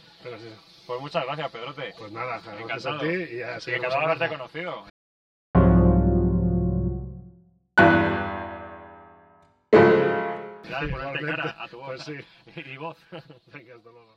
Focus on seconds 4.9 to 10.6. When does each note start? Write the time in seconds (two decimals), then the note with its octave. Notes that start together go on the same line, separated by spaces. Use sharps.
5.55 C2 G#2 F3 F#3
7.78 E2 G2 F#4 F#6
9.73 C#3 F3 F#3 G#3 A3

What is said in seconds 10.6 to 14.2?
Ya de Sí, ponerte igualmente. cara a tu voz. Pues sí. y voz. Venga, hasta luego.